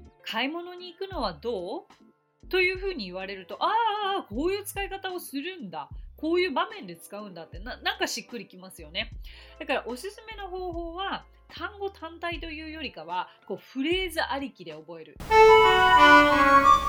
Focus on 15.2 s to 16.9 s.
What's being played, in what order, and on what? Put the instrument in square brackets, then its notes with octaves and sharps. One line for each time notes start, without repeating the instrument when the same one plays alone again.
[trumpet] A4 [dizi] A5
[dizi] B5
[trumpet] F#4
D4
[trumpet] C#4 [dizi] C#6
[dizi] C#6
D6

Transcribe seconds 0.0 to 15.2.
買い物に行くのはどう？というふうに言われると、ああ、こういう使い方をするんだ。こういう場面で使うんだってな、なんかしっくりきますよね。だからおすすめの方法は、単語単体というよりかは、こうフレーズありきで覚える。